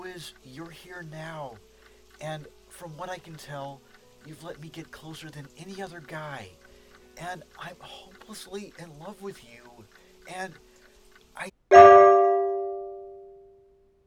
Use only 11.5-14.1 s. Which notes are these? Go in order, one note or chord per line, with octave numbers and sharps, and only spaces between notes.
G4 D5 F5 B5 D6